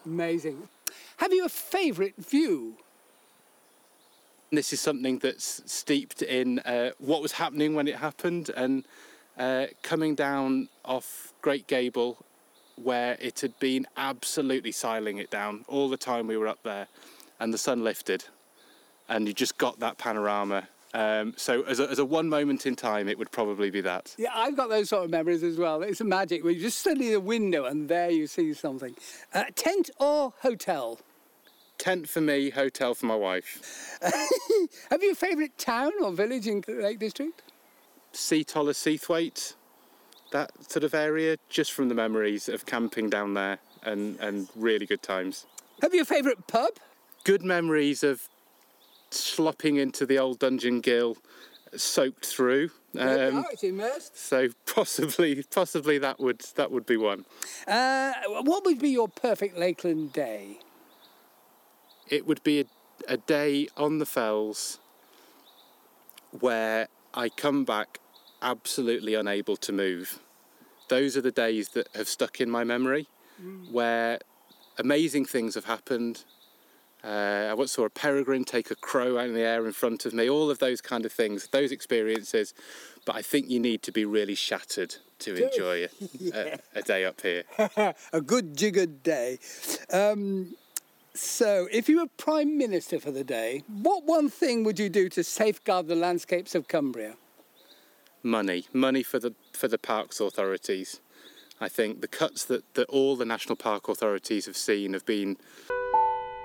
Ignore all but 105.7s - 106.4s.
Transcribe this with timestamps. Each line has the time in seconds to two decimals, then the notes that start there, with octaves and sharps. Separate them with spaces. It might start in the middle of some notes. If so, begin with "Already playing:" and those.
Already playing: G4 B4
105.94 A5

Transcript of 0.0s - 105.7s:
Amazing. Have you a favourite view? This is something that's steeped in uh, what was happening when it happened and uh, coming down off Great Gable where it had been absolutely siling it down all the time we were up there and the sun lifted and you just got that panorama. Um, so as a, as a one moment in time, it would probably be that. Yeah, I've got those sort of memories as well. It's a magic where you just study the window and there you see something. Uh, tent or hotel? Tent for me, hotel for my wife. Have you a favourite town or village in Lake District? Seatoller, Seathwaite, that sort of area, just from the memories of camping down there and, and really good times. Have you a favourite pub? good memories of slopping into the old dungeon gill soaked through um, immersed. so possibly possibly that would that would be one Uh, what would be your perfect Lakeland day? it would be a, a day on the fells where i come back absolutely unable to move those are the days that have stuck in my memory where amazing things have happened Uh, I once saw a peregrine take a crow out in the air in front of me, all of those kind of things, those experiences. But I think you need to be really shattered to enjoy a, a, a day up here. a good jiggered day. Um, so, if you were Prime Minister for the day, what one thing would you do to safeguard the landscapes of Cumbria? Money, money for the for the parks authorities. I think the cuts that, that all the national park authorities have seen have been